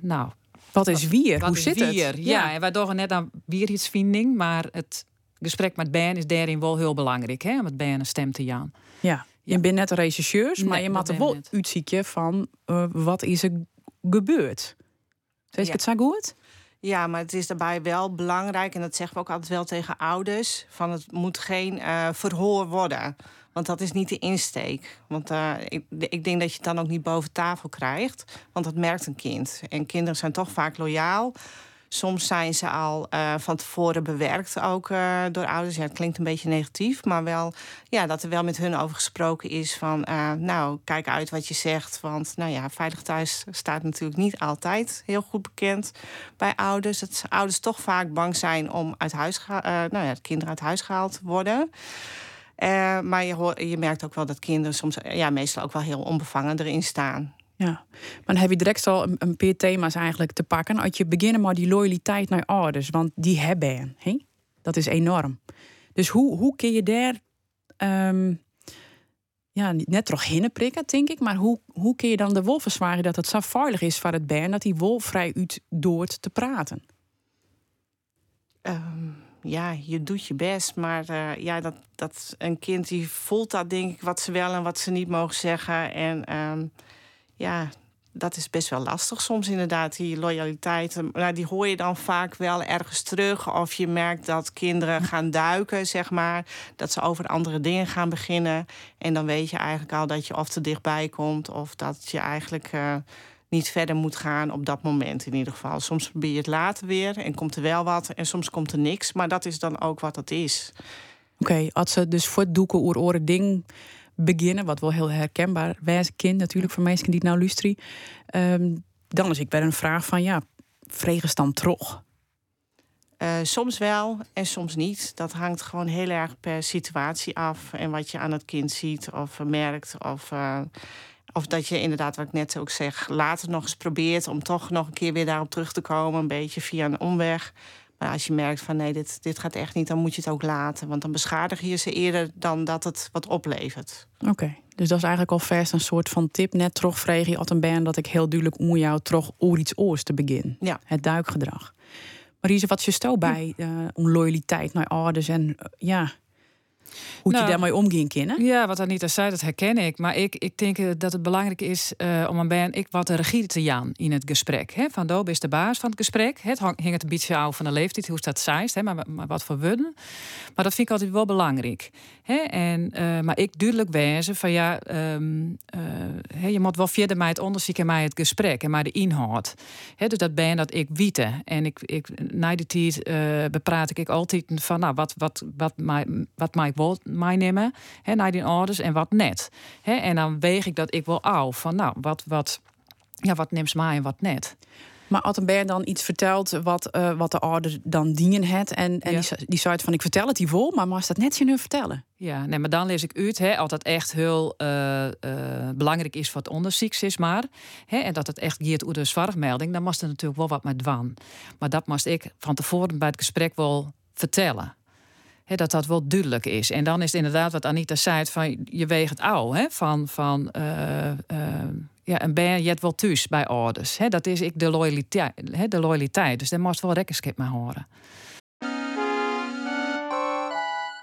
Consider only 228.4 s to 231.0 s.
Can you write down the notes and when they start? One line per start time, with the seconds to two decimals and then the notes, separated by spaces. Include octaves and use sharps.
228.62 B3 C#4 D#4 F6
228.97 F4 G#4
229.66 D4 F#5
230.11 C5 G5 C6 C#6 E6
230.51 E5 G#5 B5 F#6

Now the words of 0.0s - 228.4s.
nou, wat is wier? Hoe zit het? Ja, ja, en wij doen net aan wierheidsvinding, maar het gesprek met Ben is daarin wel heel belangrijk, hè, om het Ben een stem te jaan. Ja, je bent net een regisseur, maar je moet er wel uitzieken van uh, wat is er gebeurd. Zeg ik het zo goed? Ja, maar het is daarbij wel belangrijk, en dat zeggen we ook altijd wel tegen ouders: van het moet geen uh, verhoor worden. Want dat is niet de insteek. Want uh, ik, ik, denk dat je het dan ook niet boven tafel krijgt. Want dat merkt een kind. En kinderen zijn toch vaak loyaal. Soms zijn ze al uh, van tevoren bewerkt, ook uh, door ouders. Ja, het klinkt een beetje negatief, maar wel ja, dat er wel met hun over gesproken is van, nou, kijk uit wat je zegt. Want, nou ja, veilig thuis staat natuurlijk niet altijd heel goed bekend bij ouders. Dat ouders toch vaak bang zijn om uit huis, nou ja, kinderen uit huis gehaald te worden. Uh, maar je, hoort, je merkt ook wel dat kinderen soms, ja, meestal ook wel heel onbevangen erin staan. Ja, maar dan heb je direct al een, een paar thema's eigenlijk te pakken. Als je beginnen maar die loyaliteit naar ouders, want die hebben hè? Dat is enorm. Dus hoe, hoe kun je daar um, ja, net toch hinnen prikken, denk ik. Maar hoe, hoe kun je dan de wolf verzwaren dat het zo veilig is voor het bern dat die wolf vrij uit doort te praten? Um, ja, je doet je best. Maar uh, ja, dat, dat een kind die voelt dat denk ik wat ze wel en wat ze niet mogen zeggen. En um, ja, dat is best wel lastig soms inderdaad, die loyaliteit. Nou, die hoor je dan vaak wel ergens terug. Of je merkt dat kinderen gaan duiken, zeg maar. Dat ze over andere dingen gaan beginnen. En dan weet je eigenlijk al dat je of te dichtbij komt... of dat je eigenlijk uh, niet verder moet gaan op dat moment in ieder geval. Soms probeer je het later weer en komt er wel wat... en soms komt er niks, maar dat is dan ook wat het is. Oké, okay, als ze dus voor het doeken oer oren ding beginnen, wat wel heel herkenbaar wijze kind natuurlijk voor mensen die het nou luisteren. Um, dan is ik bij een vraag van ja, dan toch? Uh, soms wel en soms niet. Dat hangt gewoon heel erg per situatie af en wat je aan het kind ziet of merkt. Of, uh, of dat je inderdaad, wat ik net ook zeg, later nog eens probeert om toch nog een keer weer daarop terug te komen, een beetje via een omweg. Maar als je merkt van nee, dit, dit gaat echt niet, dan moet je het ook laten. Want dan beschadig je ze eerder dan dat het wat oplevert. Oké, dus dat is eigenlijk al vers een soort van tip. Net toch vreeg je een ben dat ik heel duidelijk om jou toch oor iets oors te beginnen. Ja. Het duikgedrag. Maar hier is wat je stel bij uh, om loyaliteit naar ouders en uh, ja, hoe nou, je daarmee omgaan kunnen. Ja, wat Anita zei, dat herken ik. Maar ik, ik denk eh, dat het belangrijk is uh, om een ben ik wat de regie te jaan in het gesprek. Hè? Van Dobe is de baas van het gesprek. Het hing het een beetje af van de leeftijd, hoe dat zijst, hè? Maar, maar wat voor wudden. Maar dat vind ik altijd wel belangrijk. Hè? En, uh, maar ik duidelijk wijzen van ja, um, uh, je moet wel verder mij het onderzoek en mij het gesprek en mij de inhoud. Hè? Dus dat ben dat ik wiete. En ik, ik, na die tijd bepraat ik altijd van nou, wat, wat, wat, mij, wat mij mij nemen hè, naar die ouders en wat net. Hè, en dan weeg ik dat ik wel af van nou, wat, wat, ja, wat neemt mij en wat net. Maar als een dan iets vertelt wat, uh, wat de ouder dan dienen het. En, en die, die zei van ik vertel het die vol, maar mag dat net zien vertellen. Ja, nee, maar dan lees ik uit, hè, altijd echt heel uh, uh, belangrijk is wat onderzoek is maar. Hè, en dat het echt gaat over de zwartmelding, dan moest er natuurlijk wel wat met dwan. Maar dat moest ik van tevoren bij het gesprek wel vertellen dat dat wel duidelijk is. En dan is het inderdaad wat Anita zei, van je weegt het ouw. Hè? Van, van uh, uh, ja, een ben je wel thuis bij ouders. Hè? Dat is ik de loyaliteit, hè? de loyaliteit. Dus daar moest wel rekkenskip maar horen.